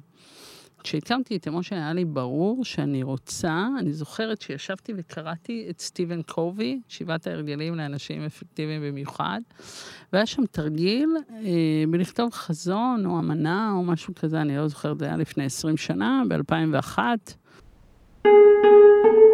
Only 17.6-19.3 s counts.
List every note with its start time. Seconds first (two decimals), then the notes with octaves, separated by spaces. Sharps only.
18.25 G#4
18.63 G#4
19.04 A4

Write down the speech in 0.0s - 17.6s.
כשהקמתי את אמושן היה לי ברור שאני רוצה, אני זוכרת שישבתי וקראתי את סטיבן קובי, שבעת ההרגלים לאנשים אפקטיביים במיוחד, והיה שם תרגיל אה, בלכתוב חזון או אמנה או משהו כזה, אני לא זוכרת, זה היה לפני 20 שנה, ב-2001,